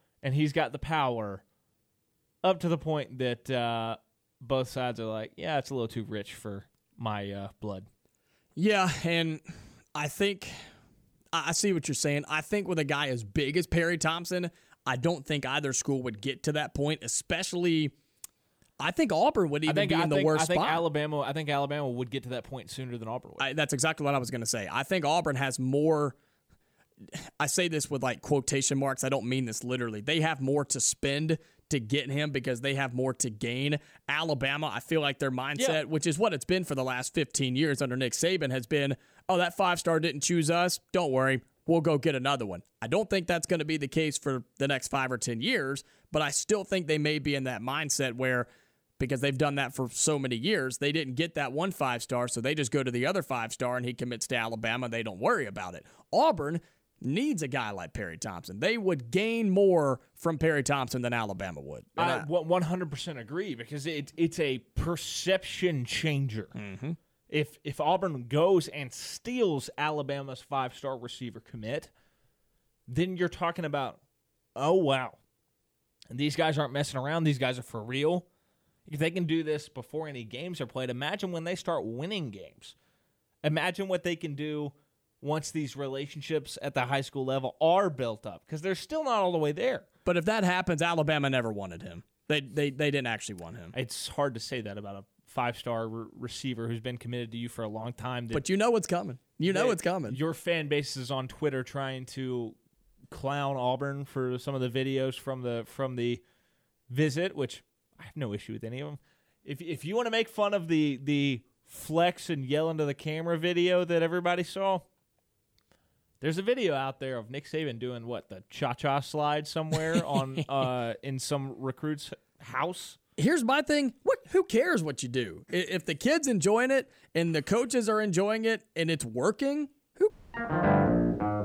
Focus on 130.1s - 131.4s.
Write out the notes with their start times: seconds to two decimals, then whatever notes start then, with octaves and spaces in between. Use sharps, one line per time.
130.34 A#3 A#5
130.50 D#3 F3
130.63 G2 D3 F3 A3 E4
130.86 A#1
131.20 G#2